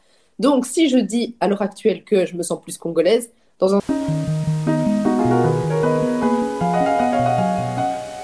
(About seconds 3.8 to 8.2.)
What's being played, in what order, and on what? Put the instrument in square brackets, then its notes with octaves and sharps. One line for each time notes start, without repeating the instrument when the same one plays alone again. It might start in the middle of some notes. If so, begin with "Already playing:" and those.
[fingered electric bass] C#4 [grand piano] D#4
[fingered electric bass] D#3
D#3
D#3
[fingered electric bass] B3 [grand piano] D#4
[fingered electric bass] G#3
[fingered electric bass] B3 [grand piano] D#4 F#4
[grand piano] F4 G#4
[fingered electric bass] B2
[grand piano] F#4 A#4
[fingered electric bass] D#3 [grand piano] G#4 B4
[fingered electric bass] D#3
[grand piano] A#4 C#5
[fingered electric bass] B3 [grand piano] B4 D#5
[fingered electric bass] B3
[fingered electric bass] A#3 [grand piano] G#4 B4
[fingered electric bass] C#4
[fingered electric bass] F3 [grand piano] F5 G#5
[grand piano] D#5 F#5
[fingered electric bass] C#4
[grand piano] F5 G#5
[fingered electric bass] B3 [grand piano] D#5 F#5
[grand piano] C#5 F5
[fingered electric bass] B2
[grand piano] D#5 F#5
[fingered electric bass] F#3 [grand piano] F5 G#5
[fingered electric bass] B2
[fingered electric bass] C#4 [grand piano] D#5 F#5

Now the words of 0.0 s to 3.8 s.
Donc, si je dis à l'heure actuelle que je me sens plus congolaise, dans un